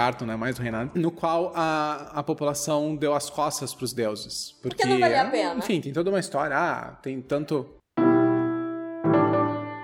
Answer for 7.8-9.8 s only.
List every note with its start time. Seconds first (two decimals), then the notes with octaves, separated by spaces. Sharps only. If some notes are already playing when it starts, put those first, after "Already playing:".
7.97 B2 G3 E4
9.04 A2 E3 G3 E4
9.13 D4
9.33 D4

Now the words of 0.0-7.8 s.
Arton, né, mais do reinado, no qual a, a população deu as costas pros deuses. Porque, não valia a pena. Enfim, tem toda uma história, ah, tem tanto...